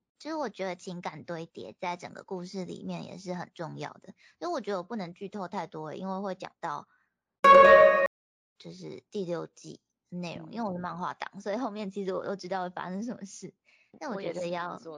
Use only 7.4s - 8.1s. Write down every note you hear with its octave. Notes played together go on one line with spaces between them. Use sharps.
C#5
C#5
D#5